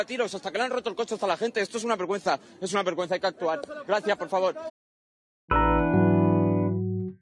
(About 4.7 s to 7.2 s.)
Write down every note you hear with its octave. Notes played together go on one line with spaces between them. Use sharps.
A1 E3 B3 D4 B4 A#5 E6
G#2 F#3 F#4